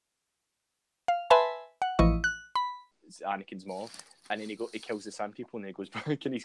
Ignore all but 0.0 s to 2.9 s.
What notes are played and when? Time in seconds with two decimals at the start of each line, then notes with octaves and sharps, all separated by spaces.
1.08 F5
1.30 B4 E5 G#5 A5 B5 C6
1.82 F#5
1.99 A1 E3 F3 E4 D#5 C#6
2.24 F#6
2.56 B5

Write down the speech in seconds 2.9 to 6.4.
Anakin's mom, and then he go he kills the sand people, and he goes back and he's